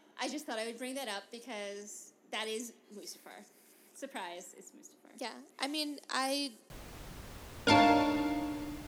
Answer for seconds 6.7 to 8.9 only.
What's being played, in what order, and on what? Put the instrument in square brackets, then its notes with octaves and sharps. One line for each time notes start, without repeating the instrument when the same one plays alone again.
[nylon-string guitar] D4 D#4 C#5 [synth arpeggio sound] A#4 F5 A5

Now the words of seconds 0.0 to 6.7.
I just thought I would bring that up because that is Mustafar. Surprise, it's Mustafar. Yeah. I mean, I